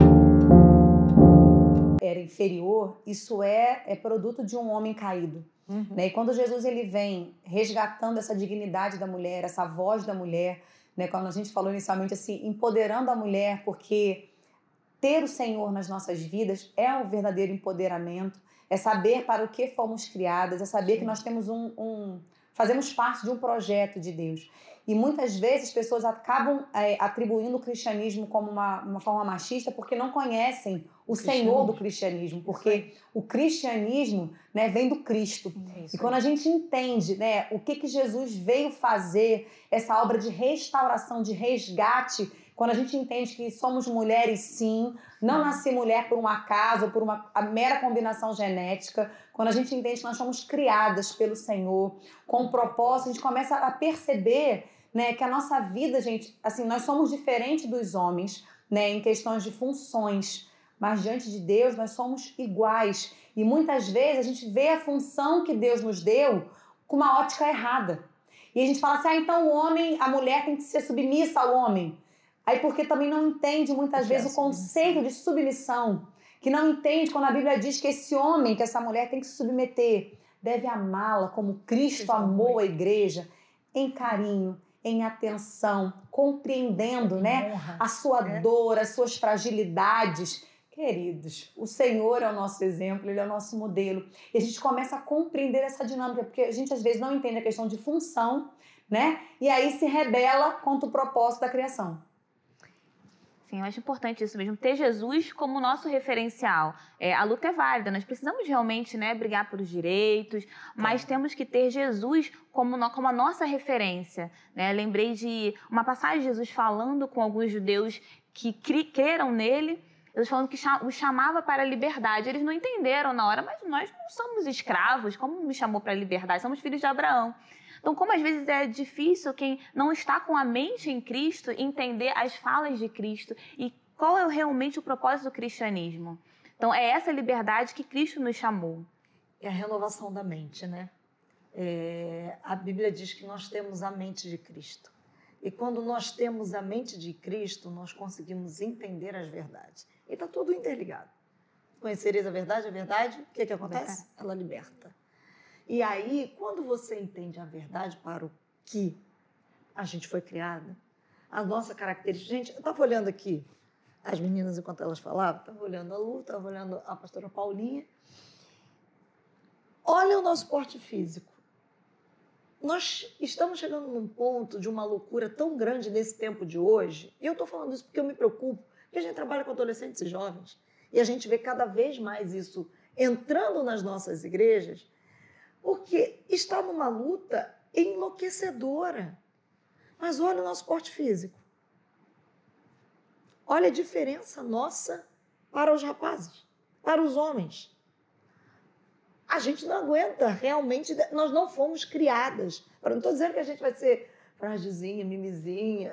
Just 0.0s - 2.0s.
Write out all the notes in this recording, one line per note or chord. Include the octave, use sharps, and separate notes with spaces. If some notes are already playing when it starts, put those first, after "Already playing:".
Already playing: D#2 D3 F3
D#2 D3 F3
D#2 D3 F3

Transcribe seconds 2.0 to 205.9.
era inferior, isso é, é produto de um homem caído. Uhum. Né? E quando Jesus ele vem resgatando essa dignidade da mulher, essa voz da mulher, né? quando a gente falou inicialmente assim, empoderando a mulher, porque ter o Senhor nas nossas vidas é um verdadeiro empoderamento, é saber para o que fomos criadas, é saber que nós temos um, um fazemos parte de um projeto de Deus. E muitas vezes as pessoas acabam é, atribuindo o cristianismo como uma, uma forma machista porque não conhecem o Senhor do cristianismo, porque o cristianismo né, vem do Cristo. Isso. E quando a gente entende né, o que, que Jesus veio fazer, essa obra de restauração, de resgate, quando a gente entende que somos mulheres sim, não nasci mulher por um acaso, por uma mera combinação genética, quando a gente entende que nós somos criadas pelo Senhor com um propósito, a gente começa a perceber né, que a nossa vida, gente, assim, nós somos diferentes dos homens, né, em questões de funções, mas diante de Deus nós somos iguais. E muitas vezes a gente vê a função que Deus nos deu com uma ótica errada. E a gente fala assim: ah, então o homem, a mulher tem que ser submissa ao homem. Aí porque também não entende muitas vezes é o conceito de submissão, que não entende quando a Bíblia diz que esse homem, que essa mulher tem que se submeter, deve amá-la como Cristo amou a igreja, em carinho, em atenção, compreendendo, né, a sua é. dor, as suas fragilidades. Queridos, o Senhor é o nosso exemplo, Ele é o nosso modelo. E a gente começa a compreender essa dinâmica, porque a gente às vezes não entende a questão de função, né? E aí se rebela contra o propósito da criação. Sim, eu acho importante isso mesmo, ter Jesus como nosso referencial. É, a luta é válida, nós precisamos realmente né, brigar pelos direitos, mas temos que ter Jesus como, no, como a nossa referência. Né? Lembrei de uma passagem de Jesus falando com alguns judeus que cri, creram nele, eles falando que os chamava para a liberdade. Eles não entenderam na hora, mas nós não somos escravos, como me chamou para a liberdade? Somos filhos de Abraão. Então, como às vezes é difícil quem não está com a mente em Cristo entender as falas de Cristo e qual é realmente o propósito do cristianismo. Então, é essa liberdade que Cristo nos chamou. É a renovação da mente, né? É, a Bíblia diz que nós temos a mente de Cristo. E quando nós temos a mente de Cristo, nós conseguimos entender as verdades. E está tudo interligado. Conhecereis a verdade, a verdade, o que, que acontece? Ela liberta. E aí, quando você entende a verdade para o que a gente foi criada, a nossa característica. Gente, eu estava olhando aqui as meninas enquanto elas falavam, estava olhando a Lu, estava olhando a pastora Paulinha. Olha o nosso porte físico. Nós estamos chegando num ponto de uma loucura tão grande nesse tempo de hoje, e eu estou falando isso porque eu me preocupo, porque a gente trabalha com adolescentes e jovens, e a gente vê cada vez mais isso entrando nas nossas igrejas, porque está numa luta enlouquecedora. Mas olha o nosso porte físico. Olha a diferença nossa para os rapazes, para os homens. A gente não aguenta realmente, nós não fomos criadas. Eu não estou dizendo que a gente vai ser frágilzinha, mimizinha,